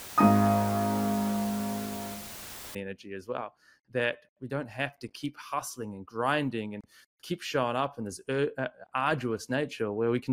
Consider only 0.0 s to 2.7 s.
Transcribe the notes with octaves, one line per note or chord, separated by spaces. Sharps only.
G#1 G#2 A#5 D#6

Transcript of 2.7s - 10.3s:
energy as well. That we don't have to keep hustling and grinding and keep showing up in this uh, uh arduous nature, where we can